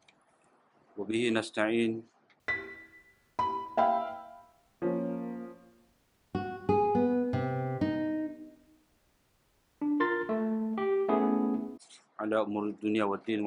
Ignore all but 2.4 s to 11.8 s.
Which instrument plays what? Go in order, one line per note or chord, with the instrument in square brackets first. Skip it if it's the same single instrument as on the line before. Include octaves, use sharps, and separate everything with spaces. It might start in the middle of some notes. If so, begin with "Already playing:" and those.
[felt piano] B6
B5
E5 F5 G5 B5
[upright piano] F3 C#4 [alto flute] A#3
[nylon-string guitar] F#4
G#4
B3
C3
D#4
[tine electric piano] D4
F4 A#4 C6 A6
A3
G4
A3 B3 C#4 E4 G#4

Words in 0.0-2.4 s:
Wa bihi nasta'in